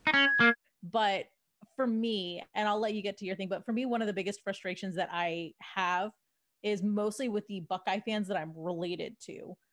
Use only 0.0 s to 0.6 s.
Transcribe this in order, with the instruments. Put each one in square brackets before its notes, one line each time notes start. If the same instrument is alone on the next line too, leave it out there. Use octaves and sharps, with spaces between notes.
[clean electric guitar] D#4
[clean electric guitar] C#4 [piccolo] G#6
[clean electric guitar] A#3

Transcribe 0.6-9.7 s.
but for me, and I'll let you get to your thing, but for me, one of the biggest frustrations that I have is mostly with the Buckeye fans that I'm related to.